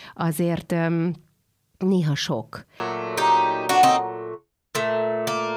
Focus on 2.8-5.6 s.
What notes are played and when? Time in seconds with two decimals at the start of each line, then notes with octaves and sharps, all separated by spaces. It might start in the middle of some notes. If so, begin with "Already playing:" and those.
Already playing: A#2 F#3 A3
3.17 D#4 G4
3.69 D4 F#4
3.83 C4 D#4
4.75 A#2 A3
5.27 A#3